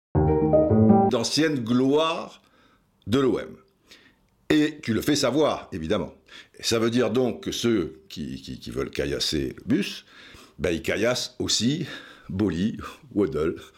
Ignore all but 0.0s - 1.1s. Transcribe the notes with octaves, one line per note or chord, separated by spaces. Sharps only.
D#2
A#4
D#3
D#5
A2
G3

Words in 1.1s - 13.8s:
d'anciennes gloires de l'OM. Et tu le fais savoir, évidemment. Ça veut dire donc que ceux qui, veulent caillasser le bus, ben, ils caillassent aussi Boli, Waddle,